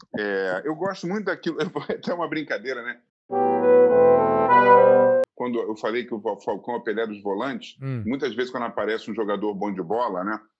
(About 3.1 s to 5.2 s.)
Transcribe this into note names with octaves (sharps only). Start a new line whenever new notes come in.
A2 F#3 B3 G4
B4
E2 B2 A3 C4 B4
A4
B2 G3 B3 B4
C5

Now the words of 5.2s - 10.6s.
quando eu falei que o Falcão é o Pelé dos volantes, hum. muitas vezes quando aparece um jogador bom de bola, né?